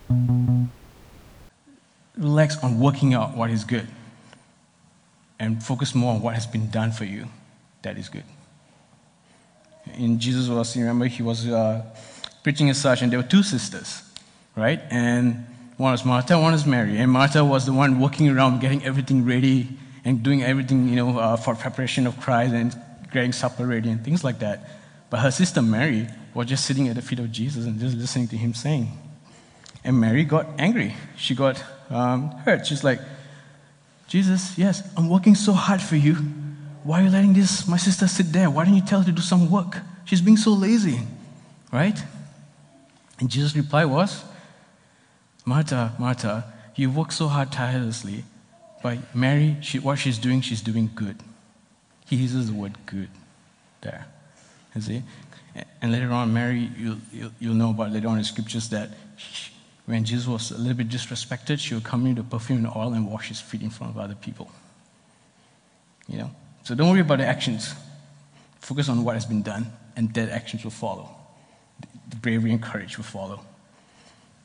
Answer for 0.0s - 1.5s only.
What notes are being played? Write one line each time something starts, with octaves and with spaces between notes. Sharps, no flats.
B2
B2
B2